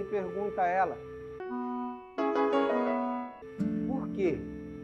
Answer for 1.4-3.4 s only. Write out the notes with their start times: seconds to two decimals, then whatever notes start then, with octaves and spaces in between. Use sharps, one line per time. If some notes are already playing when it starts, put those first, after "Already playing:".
Already playing: F#4
1.50 B3
2.18 C#4 E4 G#4
2.35 C#4 G#4 B4
2.52 C#4 A#4 C#5
2.69 B3 B4 D#5
2.86 C#5 E5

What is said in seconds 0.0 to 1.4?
e pergunta a ela: